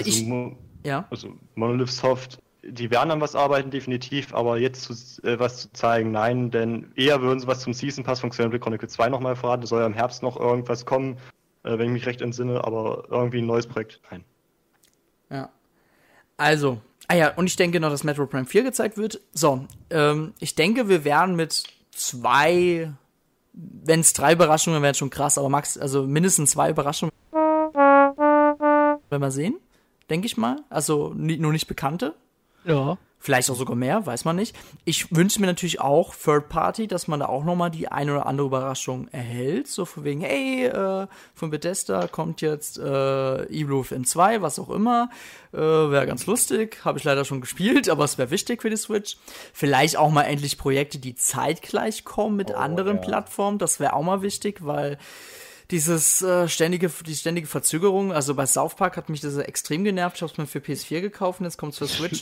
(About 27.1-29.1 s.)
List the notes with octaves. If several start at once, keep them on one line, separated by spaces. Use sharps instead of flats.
D#4
C#4
D4
D4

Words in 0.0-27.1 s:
also ich. ja. Also Monolith Soft die werden an was arbeiten, definitiv, aber jetzt zu, äh, was zu zeigen, nein, denn eher würden sie was zum Season Pass von Xenoblade Chronicle 2 nochmal verraten. Es soll ja im Herbst noch irgendwas kommen, äh, wenn ich mich recht entsinne, aber irgendwie ein neues Projekt, nein. Ja. Also, ah ja, und ich denke noch, dass Metro Prime 4 gezeigt wird. So, ähm, ich denke, wir werden mit zwei, wenn es drei Überraschungen wären, schon krass, aber max, also mindestens zwei Überraschungen